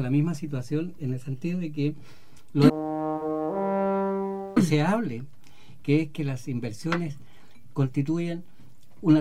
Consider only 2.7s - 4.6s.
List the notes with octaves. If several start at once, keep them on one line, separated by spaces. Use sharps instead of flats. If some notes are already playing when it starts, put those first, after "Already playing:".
Already playing: D#3
D#3
G3